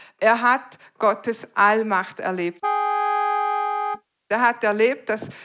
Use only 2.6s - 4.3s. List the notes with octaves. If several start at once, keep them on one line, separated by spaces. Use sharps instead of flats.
G#4 G5 G#5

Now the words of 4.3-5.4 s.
Er hat erlebt, dass